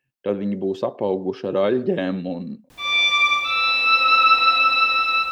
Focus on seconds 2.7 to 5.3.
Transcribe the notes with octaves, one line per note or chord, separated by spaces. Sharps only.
D6
E6